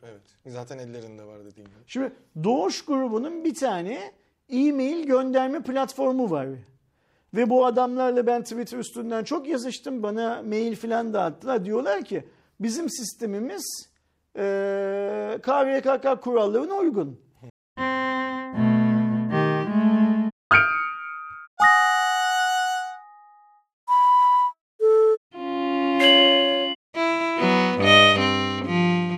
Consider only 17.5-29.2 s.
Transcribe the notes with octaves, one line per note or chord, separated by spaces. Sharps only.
C4
B2 A3
D#3 G4
G#3 A3
D#6 F6 G6 C#7 D7
F#5 G#5 D#6 A#6
B5
A4
C#4 F4
C#5 C7 F#7
E4
F#3 B3
G2 D#5
C4
F3